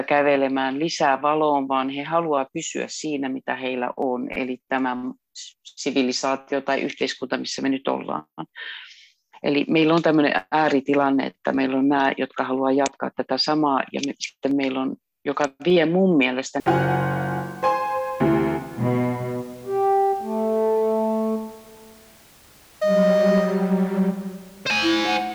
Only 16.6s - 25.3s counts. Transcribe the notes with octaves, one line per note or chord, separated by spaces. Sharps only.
F#1 F4 F#5 G#5
C5 G#5 C6
D2 C3 E3
B2
G4
A3
F#3 G3 D#5
C5 G#5
E4
F#5